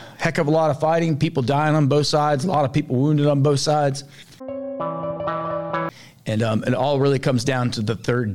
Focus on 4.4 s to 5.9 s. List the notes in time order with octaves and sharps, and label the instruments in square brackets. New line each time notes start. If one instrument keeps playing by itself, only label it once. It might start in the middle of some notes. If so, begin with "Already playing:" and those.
Already playing: [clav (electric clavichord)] C4
C#5
E3 D5
D5
D5
E3 D#5
D#5
D5
E3 C#5